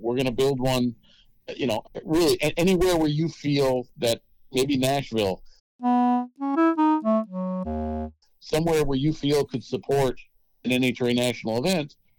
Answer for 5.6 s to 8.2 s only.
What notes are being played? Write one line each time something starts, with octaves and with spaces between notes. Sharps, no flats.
B3
C#4
E4
D#4
A3
F#3
D#2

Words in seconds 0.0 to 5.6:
We're going to build one you know, really anywhere where you feel that maybe Nashville,